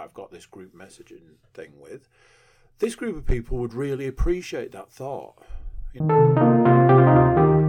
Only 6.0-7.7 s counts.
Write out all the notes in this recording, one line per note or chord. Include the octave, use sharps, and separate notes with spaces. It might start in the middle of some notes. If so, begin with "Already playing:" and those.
Already playing: D#3
A4
C3
D#4
A#3 F4
C3 F4
C3 G4
F4
D#4
D2 F4
D#3 G4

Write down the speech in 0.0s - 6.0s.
I've got this group messaging thing with, this group of people would really appreciate that thought. You